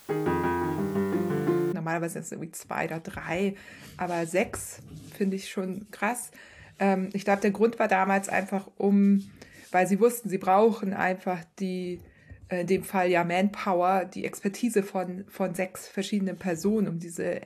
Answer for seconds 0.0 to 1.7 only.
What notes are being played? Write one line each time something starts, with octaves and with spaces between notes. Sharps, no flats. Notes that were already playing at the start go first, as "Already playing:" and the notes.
D#3 G#4
F2
F2
D#3
G2
G2
F3
D3
F3 F4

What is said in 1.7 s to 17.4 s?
Normalerweise sind es irgendwie zwei oder drei, aber sechs finde ich schon krass. Ähm, ich glaube, der Grund war damals einfach um, weil sie wussten, sie brauchen einfach die, äh, in dem Fall ja Manpower, die Expertise von, von sechs verschiedenen Personen, um diese